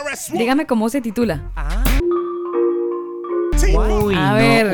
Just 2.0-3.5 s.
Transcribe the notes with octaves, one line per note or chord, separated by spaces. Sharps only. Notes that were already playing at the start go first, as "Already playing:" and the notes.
Already playing: F4
D#6
D6
C6
D4 F4 A#4 D6
C6
D6
F4 G#4 C5 C6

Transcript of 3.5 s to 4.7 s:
Uy, A no, ver.